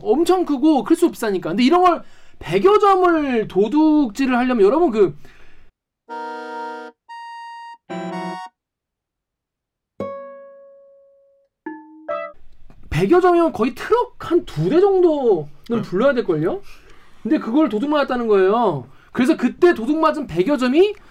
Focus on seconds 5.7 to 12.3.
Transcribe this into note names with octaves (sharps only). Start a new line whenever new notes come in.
B3 D#4 A#4
A#5
F3 F#3 E4 G5
F#5 A#5 C#6
C#5
D#4
D5 E5 D6 D#6